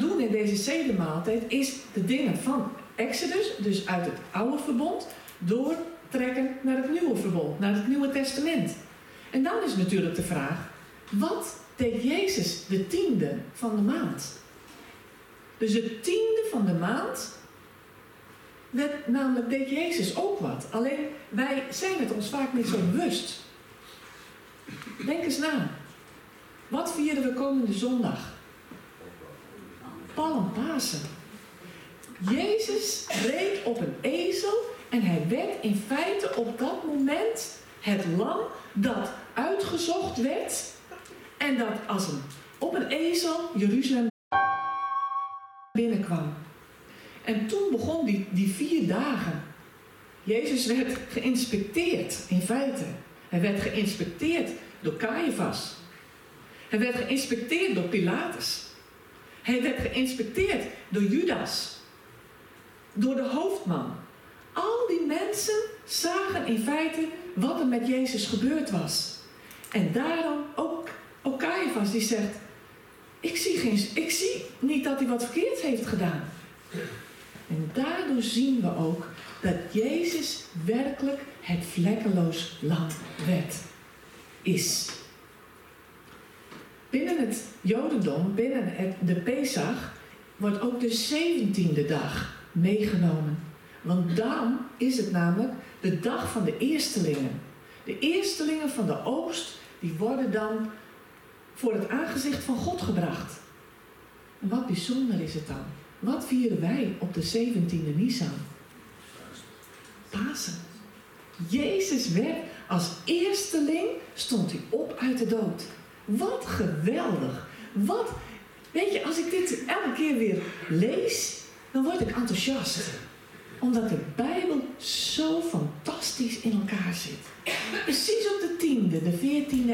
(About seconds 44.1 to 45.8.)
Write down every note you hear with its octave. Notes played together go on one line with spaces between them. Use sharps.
G5 C#6 G6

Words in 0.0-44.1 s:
doen in deze zedemaaltijd is de dingen van Exodus, dus uit het oude verbond, doortrekken naar het nieuwe verbond, naar het nieuwe testament. En dan is natuurlijk de vraag, wat deed Jezus de tiende van de maand? Dus de tiende van de maand werd, namelijk deed Jezus ook wat. Alleen wij zijn het ons vaak niet zo bewust. Denk eens na. Wat vieren we komende zondag? Palm Pasen. Jezus reed op een ezel en hij werd in feite op dat moment het lam dat uitgezocht werd en dat als een, op een ezel Jeruzalem